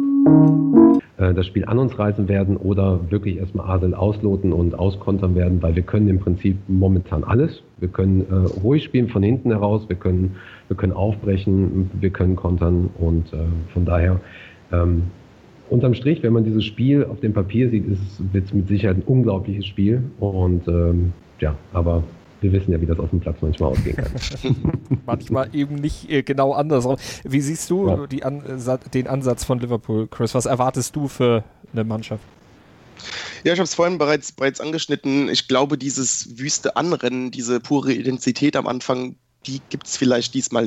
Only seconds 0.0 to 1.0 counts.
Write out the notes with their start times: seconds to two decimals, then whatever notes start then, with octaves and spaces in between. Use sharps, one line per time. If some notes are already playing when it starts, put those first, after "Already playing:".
Already playing: C#4
0.26 D#3
0.73 A#3 E4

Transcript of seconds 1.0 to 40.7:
äh, das Spiel an uns reißen werden oder wirklich erstmal Adel ausloten und auskontern werden, weil wir können im Prinzip momentan alles. Wir können äh, ruhig spielen von hinten heraus, wir können, wir können aufbrechen, wir können kontern und äh, von daher ähm, unterm Strich, wenn man dieses Spiel auf dem Papier sieht, wird es mit Sicherheit ein unglaubliches Spiel. Und ähm, ja, aber wir wissen ja, wie das auf dem Platz manchmal ausgehen kann. manchmal eben nicht äh, genau andersrum. Wie siehst du ja. die An den Ansatz von Liverpool, Chris? Was erwartest du für eine Mannschaft? Ja, ich habe es vorhin bereits, bereits angeschnitten. Ich glaube, dieses wüste Anrennen, diese pure Identität am Anfang, die gibt es vielleicht diesmal